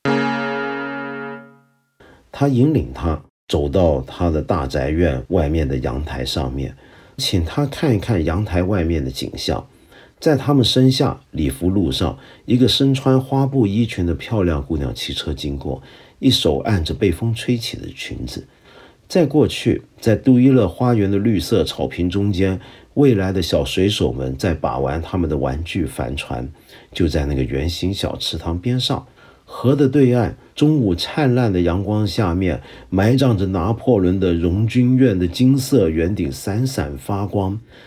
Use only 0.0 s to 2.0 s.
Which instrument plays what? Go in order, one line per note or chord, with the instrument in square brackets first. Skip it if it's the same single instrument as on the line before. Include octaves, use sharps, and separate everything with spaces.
[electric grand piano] C#3 A#3 G#5